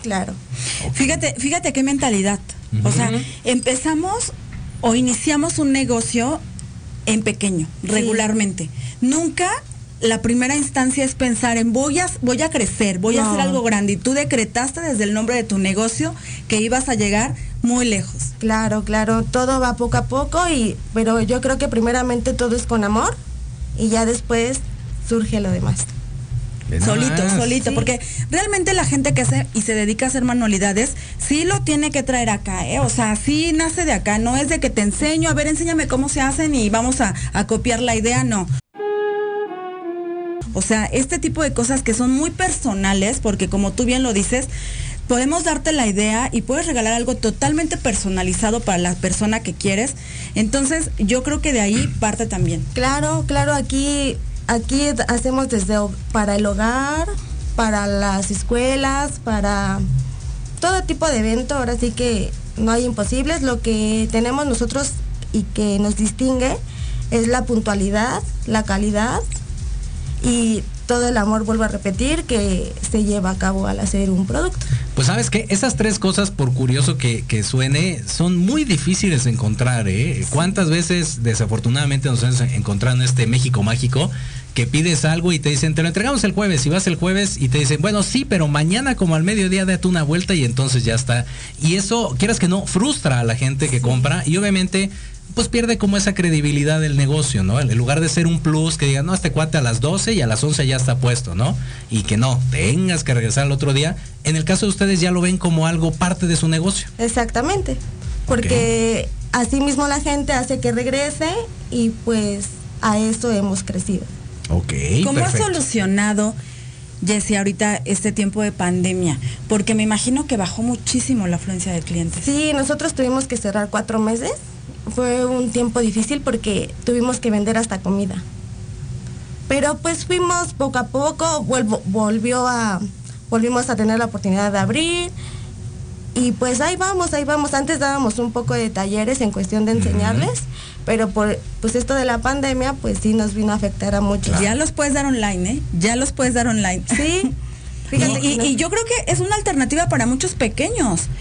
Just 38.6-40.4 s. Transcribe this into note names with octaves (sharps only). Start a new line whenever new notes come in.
G#4
F#4
F4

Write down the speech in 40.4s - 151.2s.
O sea, este tipo de cosas que son muy personales, porque como tú bien lo dices, podemos darte la idea y puedes regalar algo totalmente personalizado para la persona que quieres. Entonces, yo creo que de ahí parte también. Claro, claro, aquí aquí hacemos desde para el hogar, para las escuelas, para todo tipo de evento, ahora sí que no hay imposibles, lo que tenemos nosotros y que nos distingue es la puntualidad, la calidad y todo el amor, vuelvo a repetir, que se lleva a cabo al hacer un producto. Pues sabes que esas tres cosas, por curioso que, que suene, son muy difíciles de encontrar, ¿eh? ¿Cuántas veces desafortunadamente nos hemos encontrado en este México mágico que pides algo y te dicen, te lo entregamos el jueves y vas el jueves y te dicen, bueno, sí, pero mañana como al mediodía date una vuelta y entonces ya está. Y eso, quieras que no, frustra a la gente que compra y obviamente pues pierde como esa credibilidad del negocio, ¿no? En lugar de ser un plus que diga, no, este cuate a las 12 y a las 11 ya está puesto, ¿no? Y que no, tengas que regresar al otro día. En el caso de ustedes ya lo ven como algo parte de su negocio. Exactamente, porque así mismo la gente hace que regrese y pues a eso hemos crecido. Ok, ¿Cómo perfecto. solucionado, Jessy, ahorita este tiempo de pandemia? Porque me imagino que bajó muchísimo la afluencia de clientes. Sí, nosotros tuvimos que cerrar cuatro meses. Fue un tiempo difícil porque tuvimos que vender hasta comida. Pero pues fuimos poco a poco, vuelvo- volvió a, volvimos a tener la oportunidad de abrir. Y pues ahí vamos, ahí vamos. Antes dábamos un poco de talleres en cuestión de enseñarles, pero por pues esto de la pandemia, pues sí nos vino a afectar a muchos. Ya los puedes dar online, ¿eh? Ya los puedes dar online. Sí. Fíjate, y, y yo creo que es una alternativa para muchos pequeños,